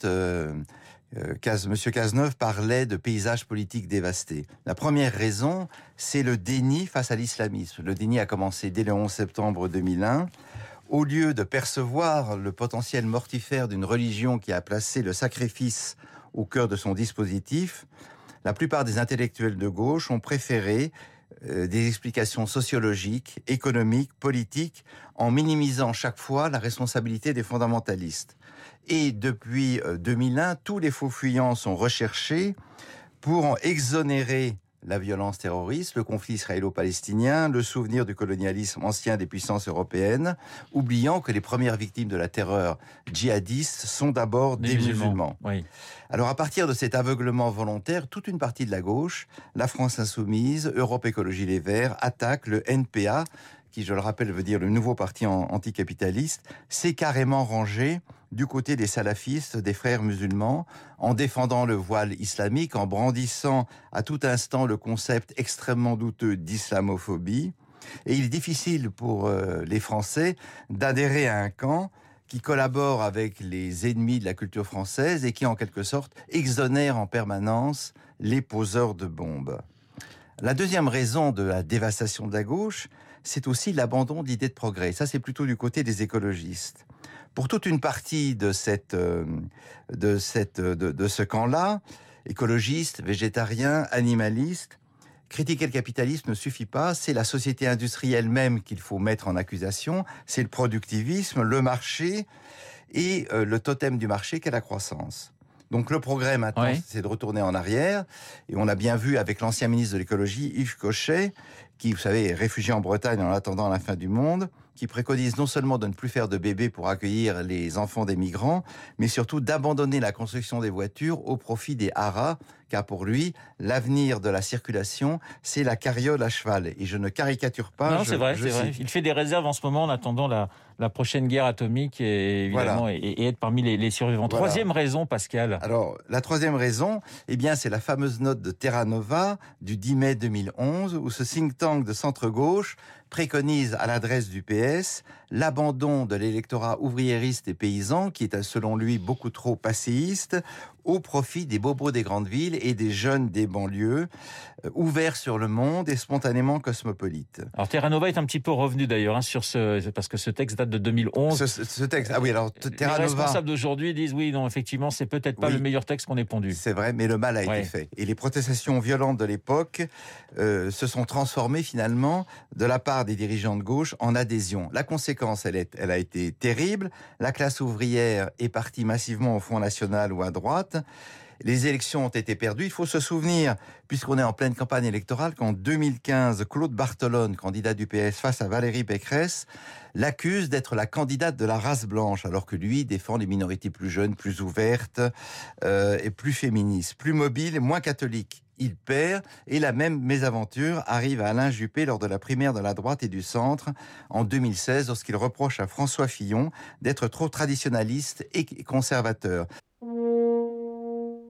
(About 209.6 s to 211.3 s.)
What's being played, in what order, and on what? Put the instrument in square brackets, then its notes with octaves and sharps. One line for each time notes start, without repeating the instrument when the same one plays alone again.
[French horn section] A#3
A#3